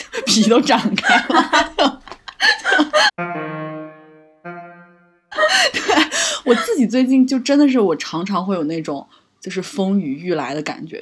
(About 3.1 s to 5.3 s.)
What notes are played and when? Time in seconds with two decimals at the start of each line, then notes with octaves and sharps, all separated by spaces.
3.18 F3
3.34 D#3
4.45 F3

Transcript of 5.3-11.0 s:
对我自己最近就真的是，我常常会有那种就是风雨欲来的感觉。